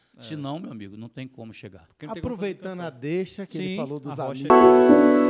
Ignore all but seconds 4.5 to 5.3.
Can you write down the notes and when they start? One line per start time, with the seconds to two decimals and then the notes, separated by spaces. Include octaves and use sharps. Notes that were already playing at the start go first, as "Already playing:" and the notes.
Already playing: B3 E4 F#4 A4 C#5
4.60 F#4
4.89 D4